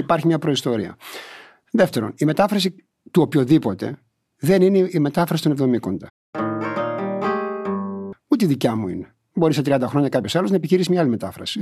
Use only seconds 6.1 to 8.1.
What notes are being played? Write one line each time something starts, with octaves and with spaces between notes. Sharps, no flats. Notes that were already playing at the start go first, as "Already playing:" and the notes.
A2 D#3
A4 A#4 C5 C#5
A#2 D#4 F5
G3
G#3 A3 G4 G#4
G2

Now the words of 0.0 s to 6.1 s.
Υπάρχει μια προϊστορία. Δεύτερον, η μετάφραση του οποιοδήποτε δεν είναι η μετάφραση των 70.